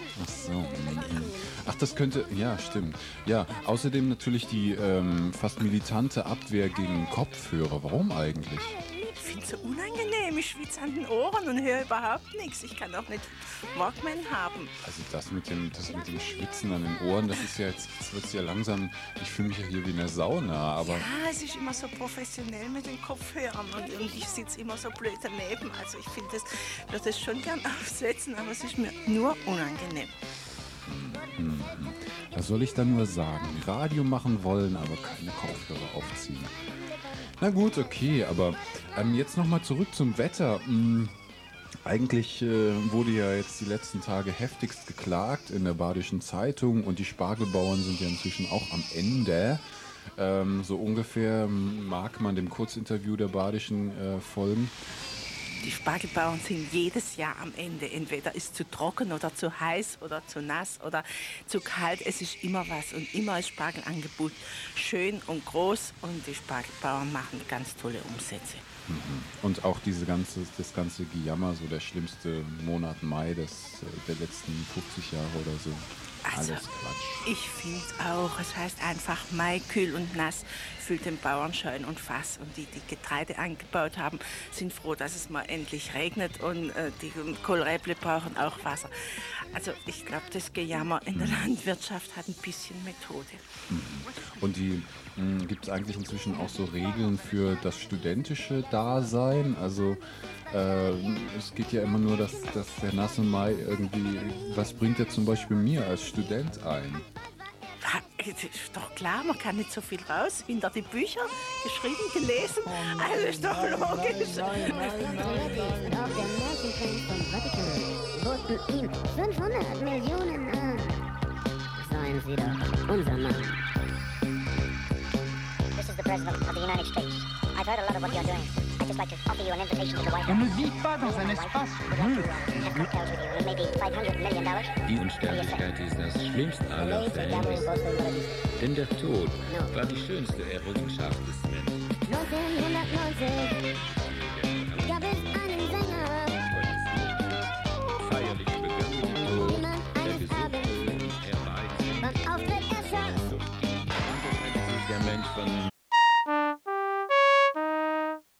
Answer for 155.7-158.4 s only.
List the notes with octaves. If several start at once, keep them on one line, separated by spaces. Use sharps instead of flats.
A#5
D4
G4
C#5
D#4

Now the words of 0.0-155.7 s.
Ach so. Mhm. Ach, das könnte, ja, stimmt. Ja, außerdem natürlich die ähm, fast militante Abwehr gegen Kopfhörer. Warum eigentlich? So unangenehm. Ich schwitze an den Ohren und höre überhaupt nichts. Ich kann auch nicht Walkman haben. Also das mit dem, das mit dem Schwitzen an den Ohren, das ist ja jetzt, jetzt wird es ja langsam, ich fühle mich ja hier wie in der Sauna, aber... Ja, es ist immer so professionell mit den Kopfhörern und, und ich sitze immer so blöd daneben. Also ich finde das, würde das schon gern aufsetzen, aber es ist mir nur unangenehm. Hm, Was soll ich da nur sagen? Radio machen wollen, aber keine Kopfhörer aufziehen. Na gut, okay, aber ähm, jetzt nochmal zurück zum Wetter. Hm, eigentlich äh, wurde ja jetzt die letzten Tage heftigst geklagt in der Badischen Zeitung und die Spargelbauern sind ja inzwischen auch am Ende. Ähm, so ungefähr mag man dem Kurzinterview der Badischen äh, folgen. Die Spargelbauern sind jedes Jahr am Ende. Entweder ist zu trocken oder zu heiß oder zu nass oder zu kalt. Es ist immer was und immer ist Spargelangebot schön und groß und die Spargelbauern machen ganz tolle Umsätze. Mhm. Und auch diese ganze, das ganze Gejammer, so der schlimmste Monat Mai des, äh, der letzten 50 Jahre oder so. Also, Alles Quatsch. Ich finde auch, es heißt einfach Mai, kühl und nass, füllt den Bauern schön und Fass. Und die, die Getreide angebaut haben, sind froh, dass es mal endlich regnet und äh, die Kohlräble brauchen auch Wasser. Also ich glaube, das Gejammer in der mhm. Landwirtschaft hat ein bisschen Methode. Mhm. Und die gibt es eigentlich inzwischen auch so Regeln für das studentische Dasein? Also äh, es geht ja immer nur, dass, dass der nasse Mai irgendwie, was bringt er zum Beispiel mir als Student ein? ist doch klar, man kann nicht so viel raus. Hinter die Bücher, geschrieben, gelesen. Oh nein, also ist doch logisch. Nein, nein, nein, Auf der Märchenfilm von Vatikan wurden ihm 500 Millionen an. Seien Sie doch unser Mann. This is the President of the United States. I've heard a lot of what you're doing. On ne vit pas dans un espace neutre. Die Unsterblichkeit ist das schlimmste aller Verhältnisse. Denn der Tod war die schönste Errungenschaft des Menschen. 1990 von